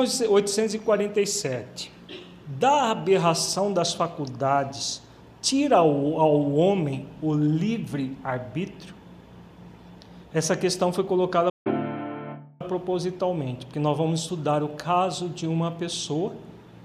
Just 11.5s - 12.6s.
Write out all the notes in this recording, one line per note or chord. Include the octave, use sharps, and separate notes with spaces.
A2 D3 C4 E4 F4